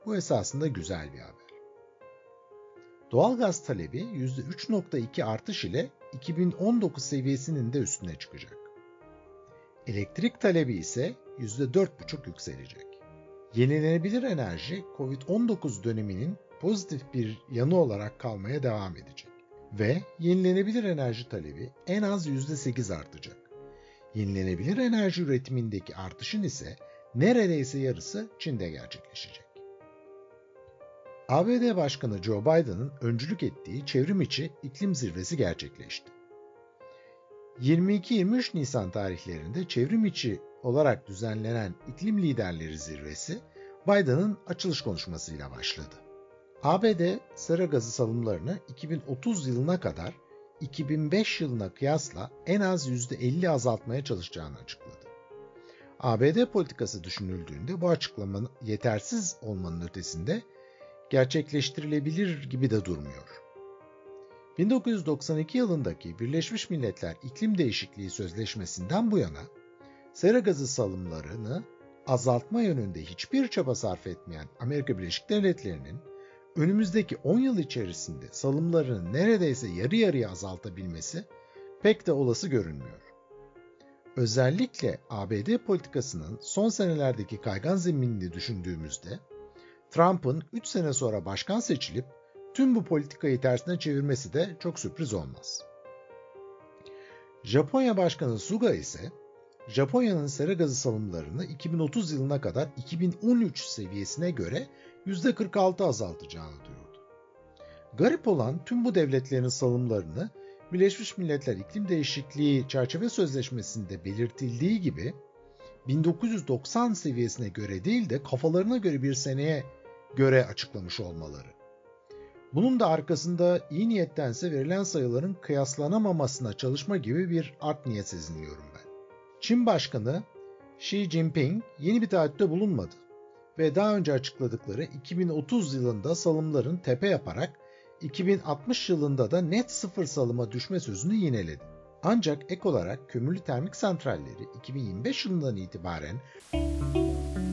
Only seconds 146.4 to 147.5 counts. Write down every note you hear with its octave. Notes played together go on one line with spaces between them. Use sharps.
C#2 D4 E4
C#3
E4 F#4
C#2
F#3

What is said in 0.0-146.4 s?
Bu esasında güzel bir haber. Doğalgaz talebi %3.2 artış ile 2019 seviyesinin de üstüne çıkacak. Elektrik talebi ise %4.5 yükselecek. Yenilenebilir enerji COVID-19 döneminin pozitif bir yanı olarak kalmaya devam edecek ve yenilenebilir enerji talebi en az %8 artacak. Yenilenebilir enerji üretimindeki artışın ise neredeyse yarısı Çin'de gerçekleşecek. ABD Başkanı Joe Biden'ın öncülük ettiği çevrim içi iklim zirvesi gerçekleşti. 22-23 Nisan tarihlerinde çevrim içi olarak düzenlenen iklim liderleri zirvesi Biden'ın açılış konuşmasıyla başladı. ABD sera gazı salımlarını 2030 yılına kadar 2005 yılına kıyasla en az %50 azaltmaya çalışacağını açıkladı. ABD politikası düşünüldüğünde bu açıklamanın yetersiz olmanın ötesinde gerçekleştirilebilir gibi de durmuyor. 1992 yılındaki Birleşmiş Milletler İklim Değişikliği Sözleşmesi'nden bu yana sera gazı salımlarını azaltma yönünde hiçbir çaba sarf etmeyen Amerika Birleşik Devletleri'nin önümüzdeki 10 yıl içerisinde salımlarını neredeyse yarı yarıya azaltabilmesi pek de olası görünmüyor. Özellikle ABD politikasının son senelerdeki kaygan zeminini düşündüğümüzde Trump'ın 3 sene sonra başkan seçilip tüm bu politikayı tersine çevirmesi de çok sürpriz olmaz. Japonya Başkanı Suga ise Japonya'nın sera gazı salımlarını 2030 yılına kadar 2013 seviyesine göre %46 azaltacağını duyurdu. Garip olan tüm bu devletlerin salımlarını Birleşmiş Milletler İklim Değişikliği Çerçeve Sözleşmesi'nde belirtildiği gibi 1990 seviyesine göre değil de kafalarına göre bir seneye göre açıklamış olmaları. Bunun da arkasında iyi niyettense verilen sayıların kıyaslanamamasına çalışma gibi bir art niyet sezinliyorum ben. Çin Başkanı Xi Jinping yeni bir taahhütte bulunmadı ve daha önce açıkladıkları 2030 yılında salımların tepe yaparak 2060 yılında da net sıfır salıma düşme sözünü yineledi. Ancak ek olarak kömürlü termik santralleri 2025 yılından itibaren